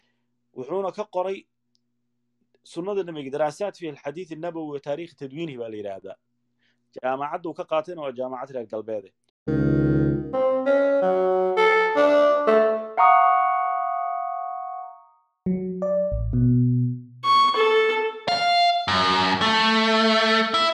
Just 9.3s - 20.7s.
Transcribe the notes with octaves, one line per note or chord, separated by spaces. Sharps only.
C#2 D#3
C4
C#4
F#3
A4
D4
A3
F5 F#5 A#5 C#6 D#6
F#3
D5
A1
B2
C#6
A4
F5
F#2
A3
E4